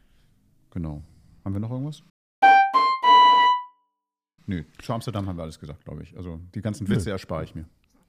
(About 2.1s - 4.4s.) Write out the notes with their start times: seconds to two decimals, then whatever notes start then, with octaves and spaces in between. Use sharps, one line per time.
2.43 G5
2.74 C6
3.05 B5